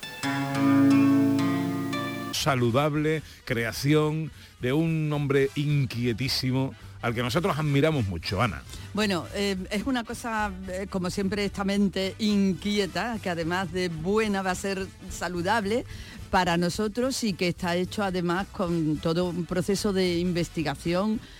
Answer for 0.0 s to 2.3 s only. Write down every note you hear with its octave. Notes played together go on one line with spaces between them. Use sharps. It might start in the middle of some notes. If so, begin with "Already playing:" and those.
A5
C#3
A2
A3
F3
D5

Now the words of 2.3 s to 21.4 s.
saludable, creación de un hombre inquietísimo al que nosotros admiramos mucho, Ana. Bueno, eh, es una cosa, como siempre, esta mente inquieta, que además de buena va a ser saludable para nosotros y que está hecho además con todo un proceso de investigación